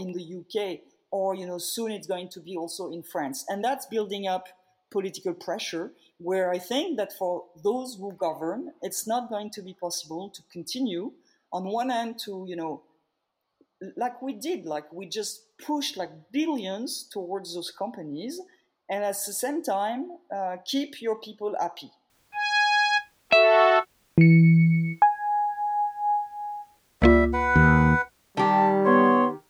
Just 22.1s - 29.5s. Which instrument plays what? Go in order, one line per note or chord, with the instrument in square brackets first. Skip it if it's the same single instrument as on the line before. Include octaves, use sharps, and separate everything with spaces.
[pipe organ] G#5
[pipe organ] F#4 A4 [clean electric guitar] E5
[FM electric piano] E3 C#7
G#5
[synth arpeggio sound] C#2 A#3 F4 [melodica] G3 E5
[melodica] B4 F#5
[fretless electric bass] D#2
[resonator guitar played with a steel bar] D#3 G4 [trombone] G3 [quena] A5
[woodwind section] B3 C#5 [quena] C6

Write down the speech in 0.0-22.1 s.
in the UK, or, you know, soon it's going to be also in France. And that's building up political pressure where I think that for those who govern, it's not going to be possible to continue on one hand to, you know, like we did, like we just pushed like billions towards those companies and at the same time, uh, keep your people happy.